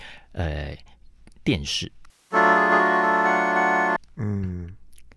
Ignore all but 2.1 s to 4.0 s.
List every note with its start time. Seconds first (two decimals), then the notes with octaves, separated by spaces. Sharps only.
2.32 F#3 A3 D4 F4 A4
2.56 G#4
2.71 G#4
2.78 F#4
3.02 A4
3.25 F#5
3.55 F#5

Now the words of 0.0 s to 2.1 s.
呃，电视，